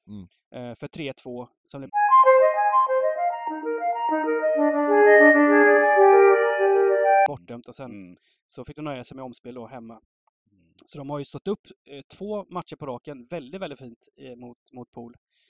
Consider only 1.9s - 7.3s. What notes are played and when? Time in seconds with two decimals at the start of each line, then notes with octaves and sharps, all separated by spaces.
1.94 G#5
2.10 C6
2.25 C5
2.41 D#5
2.56 G#5
2.71 C6
2.87 C5
3.03 D#5
3.18 F5
3.33 A#5
3.49 D#4
3.64 A#4
3.80 F5
3.95 A#5
4.11 D#4
4.26 A#4
4.42 D#5
4.57 D4
4.72 D4
4.88 G#4
5.03 D#5
5.19 D4
5.34 D4
5.49 G#4
5.65 D5
5.80 G#5
5.95 G4
6.11 A#4
6.27 D5
6.42 G#5
6.58 G4
6.73 A#4
6.88 D5
7.03 G5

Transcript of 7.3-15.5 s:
bortdömt och sen Mm. så fick de nöja sig med omspel då hemma. Mm. Så de har ju stått upp eh, två matcher på raken väldigt, väldigt fint eh, mot, mot Pool.